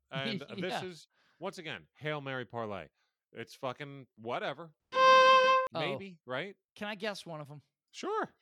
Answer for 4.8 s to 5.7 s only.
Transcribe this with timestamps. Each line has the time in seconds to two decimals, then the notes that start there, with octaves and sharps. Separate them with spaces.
4.96 C5